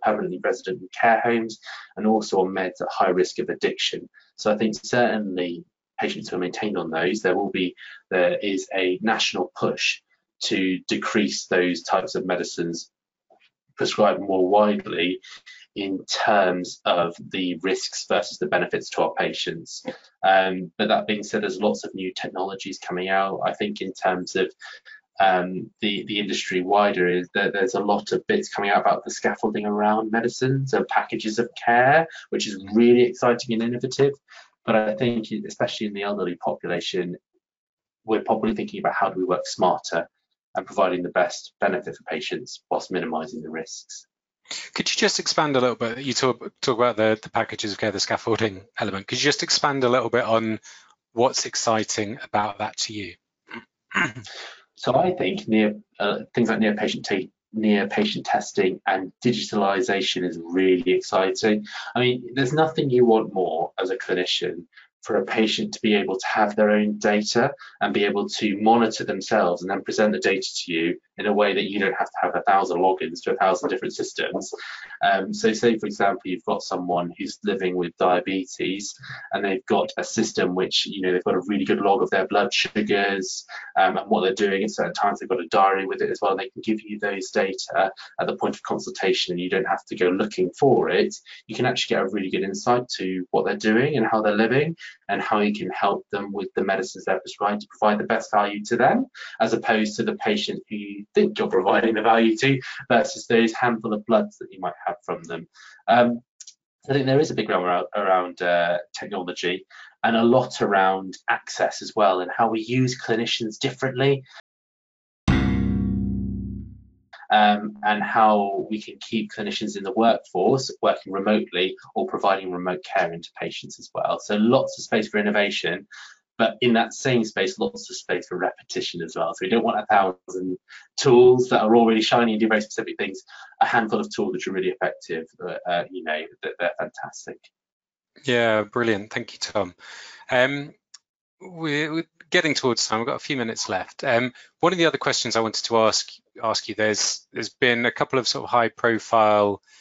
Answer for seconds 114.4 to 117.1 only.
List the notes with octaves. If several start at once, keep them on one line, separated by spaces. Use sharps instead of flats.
C2 G2 A#2